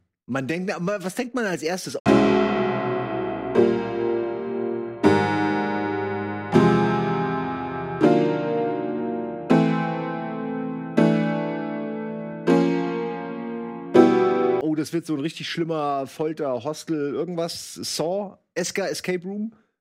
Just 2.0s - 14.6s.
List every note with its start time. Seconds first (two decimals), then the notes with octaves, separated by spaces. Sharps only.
2.06 C2 B2 G#3 C#4 E4
3.55 A#2 G3 A#3
5.03 G#2 D#3 G3
6.52 E2 C3 F3 G#3
8.01 D#3 F#3 A#3 D4 F4
9.50 E3 A3 C4
10.97 E3 A3 D4
12.47 F3 A#3 C#4
13.94 B2 G3 B3 E4 G4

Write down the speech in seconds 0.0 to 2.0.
Man denkt, was denkt man als erstes?